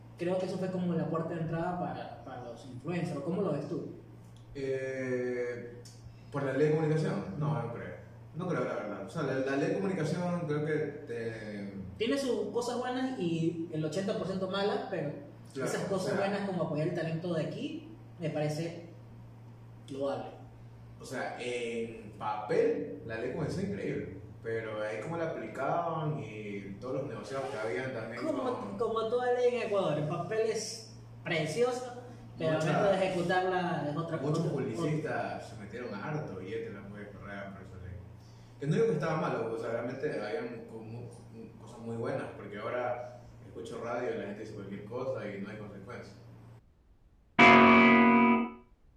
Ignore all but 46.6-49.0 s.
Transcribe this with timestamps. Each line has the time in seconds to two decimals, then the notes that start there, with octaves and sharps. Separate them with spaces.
47.39 A#3 B3 C#4 E4 F#4 G#4